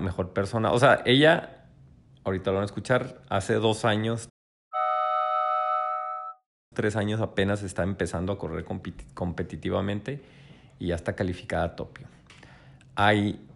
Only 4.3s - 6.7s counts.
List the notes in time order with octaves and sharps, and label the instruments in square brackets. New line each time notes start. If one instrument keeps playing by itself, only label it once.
[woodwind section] D#5 F#5 D#6 E6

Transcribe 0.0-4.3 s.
mejor persona. O sea, ella, ahorita lo van a escuchar, hace dos años,